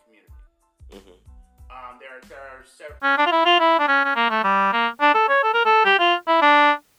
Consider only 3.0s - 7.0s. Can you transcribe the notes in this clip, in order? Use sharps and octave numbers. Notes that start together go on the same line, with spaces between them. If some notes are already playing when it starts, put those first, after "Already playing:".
C#4
D4
F4
E4
F4
E4
D4
C#4
C#4
A#3
A3
G3
A#3
D4
A4
C#5
A4
A#4
A4
G4
F4
E4
D4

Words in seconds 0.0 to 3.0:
community. hmm Um, there, there are sev-